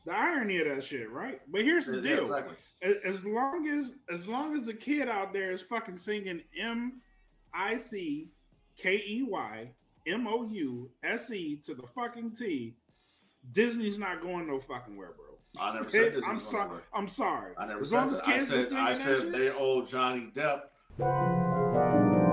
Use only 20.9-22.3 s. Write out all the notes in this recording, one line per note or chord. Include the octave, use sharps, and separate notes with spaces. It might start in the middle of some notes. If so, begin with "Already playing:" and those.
C#3 F4 B4 C5 F#5
C3 F3 F#3 F4
G#4 F5
B2 B3 A#4 D5 D#5 F#5
A#2 G3 B3 D4 D#4 D5
E3 F3 C#4 D#4 F4 C5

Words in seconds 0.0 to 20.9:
The irony of that shit, right? But here's the Yeah, deal: exactly. As long as as long as a kid out there is fucking singing M I C K E Y M O U S E to the fucking T, Disney's not going no fucking where, bro. I never said this. I'm sorry. I'm sorry. I never as said that. I said I said they owe Johnny Depp.